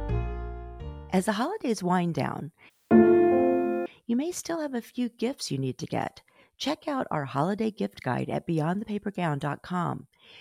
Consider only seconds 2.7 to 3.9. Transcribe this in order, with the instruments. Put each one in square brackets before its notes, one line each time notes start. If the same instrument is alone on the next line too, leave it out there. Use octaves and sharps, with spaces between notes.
[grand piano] A3 [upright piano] F4
[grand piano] C4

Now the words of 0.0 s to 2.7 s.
As the holidays wind down,